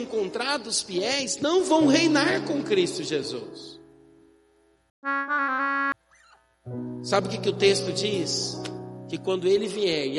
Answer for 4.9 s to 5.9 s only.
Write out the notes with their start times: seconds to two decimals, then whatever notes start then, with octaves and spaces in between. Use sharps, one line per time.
5.05 C#4
5.29 D4
5.38 C#4
5.48 C4
5.59 C#4